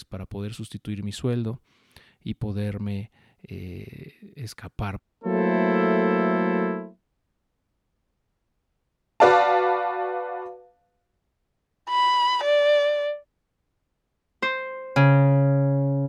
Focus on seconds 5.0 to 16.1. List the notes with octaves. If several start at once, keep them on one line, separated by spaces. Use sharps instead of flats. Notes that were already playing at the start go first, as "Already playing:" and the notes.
F#3 A3 A#3 E4 A4 C5
F#4 B4 D5 F5 A5
B5
D5
C5
C#3